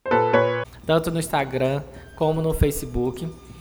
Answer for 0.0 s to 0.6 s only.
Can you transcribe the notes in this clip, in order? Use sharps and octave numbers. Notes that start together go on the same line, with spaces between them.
C5
A#2 A4 B4
A#2 B4 C#5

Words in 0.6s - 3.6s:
tanto no Instagram como no Facebook.